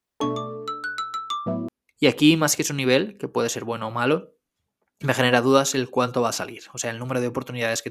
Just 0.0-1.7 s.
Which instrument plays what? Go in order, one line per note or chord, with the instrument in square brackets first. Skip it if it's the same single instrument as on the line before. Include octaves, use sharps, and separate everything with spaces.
[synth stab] B2 A3 D4 A4 [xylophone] C#6
[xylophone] D6
E6
F#6
E6
E6
D6
[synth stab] A2 F#3 B3 E4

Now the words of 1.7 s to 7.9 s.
Y aquí, más que su nivel, que puede ser bueno o malo, me genera dudas el cuánto va a salir, o sea, el número de oportunidades que